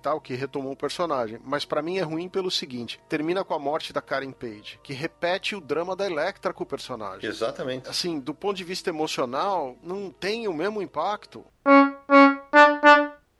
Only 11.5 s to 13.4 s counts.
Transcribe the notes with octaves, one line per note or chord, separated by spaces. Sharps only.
C#4
C#4
D4
D4